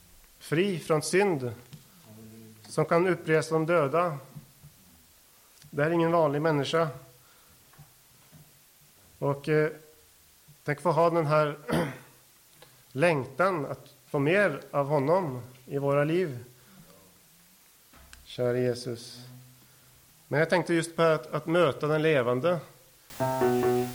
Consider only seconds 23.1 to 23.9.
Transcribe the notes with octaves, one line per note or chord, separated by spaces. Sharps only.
C3
B2
B2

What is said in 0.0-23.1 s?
fri från synd, som kan uppresa de döda. Det är ingen vanlig människa. Och eh, tänk få ha den här längtan att få mer av honom i våra liv. Kära Jesus. Men jag tänkte just på att, att möta den levande.